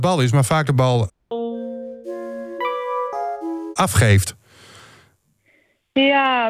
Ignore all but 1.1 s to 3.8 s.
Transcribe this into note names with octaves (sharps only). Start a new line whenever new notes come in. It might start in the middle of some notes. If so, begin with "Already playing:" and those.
A#3
C5
F4 C#5
B4 B5 D6
G#4 F5
E4